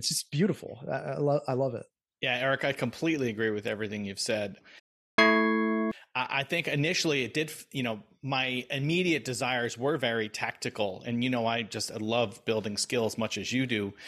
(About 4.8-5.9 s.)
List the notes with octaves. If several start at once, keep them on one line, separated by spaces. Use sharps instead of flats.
A3 E4 C#6 G#6 C7